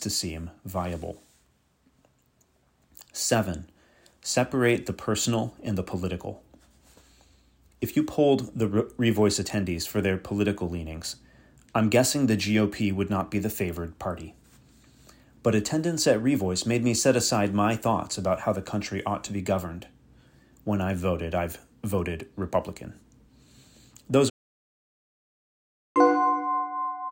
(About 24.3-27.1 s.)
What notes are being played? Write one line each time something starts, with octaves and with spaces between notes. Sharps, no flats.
D4 F4 B4 F#5 C6